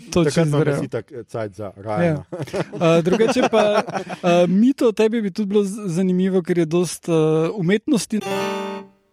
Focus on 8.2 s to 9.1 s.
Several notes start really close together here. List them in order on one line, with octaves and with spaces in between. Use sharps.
G4 G3 D4 D#4 A3